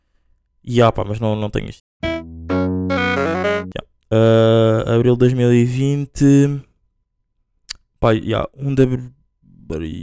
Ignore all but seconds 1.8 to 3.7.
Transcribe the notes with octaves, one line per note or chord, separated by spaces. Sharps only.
E2 E4
F#2 C#4
C#4
B3
C#3
E3
F#3
G#3